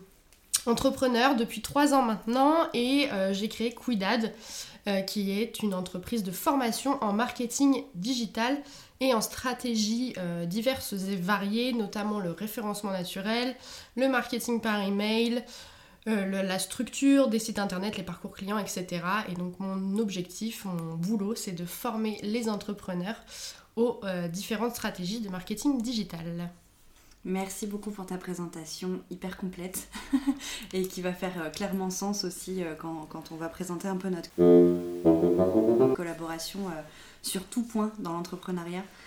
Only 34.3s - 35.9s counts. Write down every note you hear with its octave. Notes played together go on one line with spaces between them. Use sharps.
F2
E2
F2
F#2
A2
A#2
C3